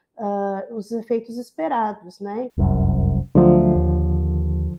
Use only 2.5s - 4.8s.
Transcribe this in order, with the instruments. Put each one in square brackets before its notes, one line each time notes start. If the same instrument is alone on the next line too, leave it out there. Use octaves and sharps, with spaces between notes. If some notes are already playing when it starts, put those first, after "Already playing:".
[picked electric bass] F1 C2 F#2
[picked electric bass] D2 F#3 A3 [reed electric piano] D3 F3
[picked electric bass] D#2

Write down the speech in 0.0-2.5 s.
uh, os efeitos esperados, né?